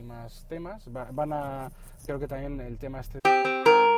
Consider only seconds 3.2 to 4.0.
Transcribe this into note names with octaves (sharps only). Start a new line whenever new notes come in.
C4 G4
C4
G#2 A#4